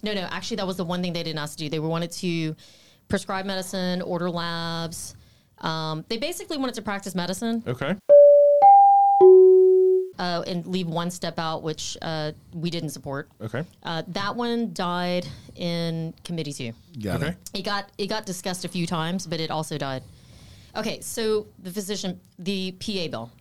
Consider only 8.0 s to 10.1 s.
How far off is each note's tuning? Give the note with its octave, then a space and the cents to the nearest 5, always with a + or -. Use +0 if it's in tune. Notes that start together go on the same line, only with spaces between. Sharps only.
D5 -25
G5 +30
F#4 +15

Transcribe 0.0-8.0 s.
No, no, actually, that was the one thing they didn't ask to do. They were wanted to prescribe medicine, order labs. Um, they basically wanted to practice medicine Okay.